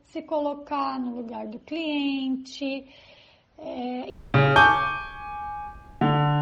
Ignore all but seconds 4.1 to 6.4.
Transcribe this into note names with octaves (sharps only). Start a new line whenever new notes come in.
C#3 C#4
G#5 C#6 D6 G6
D3